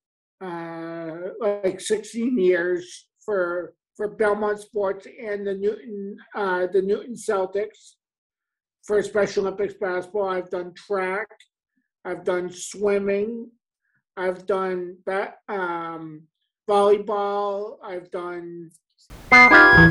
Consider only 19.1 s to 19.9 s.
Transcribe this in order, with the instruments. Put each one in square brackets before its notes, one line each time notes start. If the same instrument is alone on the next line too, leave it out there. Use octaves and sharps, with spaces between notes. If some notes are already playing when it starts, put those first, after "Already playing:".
[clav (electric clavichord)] B3 [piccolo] C7
[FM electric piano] D#4 [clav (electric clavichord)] F4 G4 B4 [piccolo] G#6
[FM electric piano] A1 D#2 E3